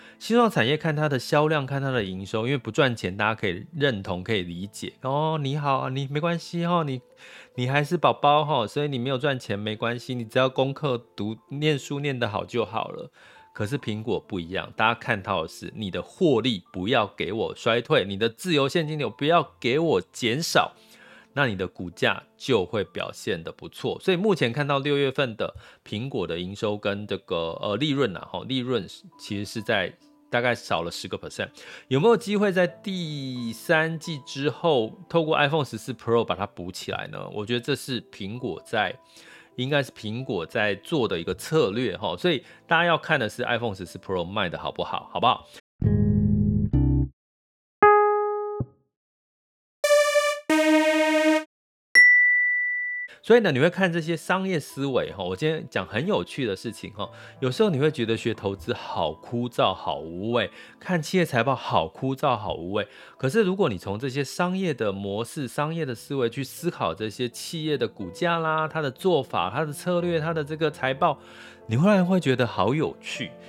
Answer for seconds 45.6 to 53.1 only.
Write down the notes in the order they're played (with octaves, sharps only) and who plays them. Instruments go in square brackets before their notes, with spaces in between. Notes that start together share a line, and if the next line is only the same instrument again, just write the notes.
[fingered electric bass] D#1 G#2 G#3
C2 D4
[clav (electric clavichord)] G#4
[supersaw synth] D5
D#4
[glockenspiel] B6